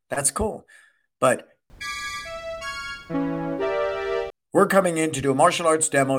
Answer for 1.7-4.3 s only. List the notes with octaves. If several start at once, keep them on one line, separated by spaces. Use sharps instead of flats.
D6 G#6 B6 C#7 D7
E5
C#6 F6 G#6 C#7
E3 C#4
G4 A#4 D5 E5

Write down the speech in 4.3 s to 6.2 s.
we're coming in to do a martial arts demo.